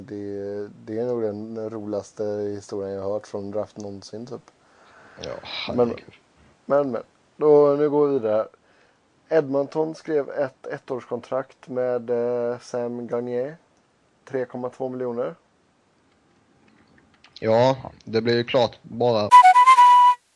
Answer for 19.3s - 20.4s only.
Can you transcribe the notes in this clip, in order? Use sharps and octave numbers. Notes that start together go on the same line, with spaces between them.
B5
F#5
B5
C6
B5